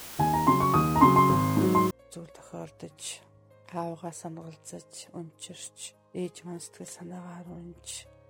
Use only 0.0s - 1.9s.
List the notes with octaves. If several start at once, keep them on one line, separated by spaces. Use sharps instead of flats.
D#2 G#5
A#5
C#3 F#3 C6
C#6
D#2 D#6
A#5
C#3 F#3 C6
C6
G#1
G#2 F#3
C6